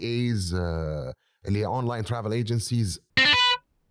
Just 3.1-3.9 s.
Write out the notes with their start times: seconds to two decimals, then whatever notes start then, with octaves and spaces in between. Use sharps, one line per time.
3.18 C4
3.25 D4
3.33 B4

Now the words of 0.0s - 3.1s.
ايز اللي هي online travel agencies